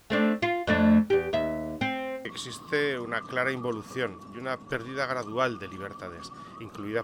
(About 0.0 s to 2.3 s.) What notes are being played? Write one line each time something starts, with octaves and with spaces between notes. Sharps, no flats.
A3 C4 D4
F4
F2 A3 D4
E2 G4
D#2 E5
C4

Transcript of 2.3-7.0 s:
existe una clara involución y una pérdida gradual de libertades, incluida